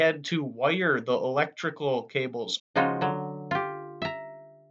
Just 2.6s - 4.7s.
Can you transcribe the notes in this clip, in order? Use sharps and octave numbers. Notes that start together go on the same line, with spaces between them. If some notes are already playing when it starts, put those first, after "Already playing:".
C#3 F3 G#3 D#4 F4 F#4
D3 F#3
F4 G4
E5 A#5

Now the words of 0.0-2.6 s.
had to wire the electrical cables